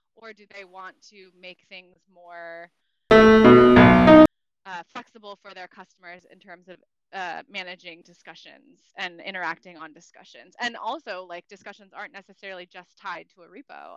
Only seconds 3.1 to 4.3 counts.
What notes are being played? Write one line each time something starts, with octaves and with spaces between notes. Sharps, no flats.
A3
B2
B1
D#4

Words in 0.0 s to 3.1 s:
or do they want to make things more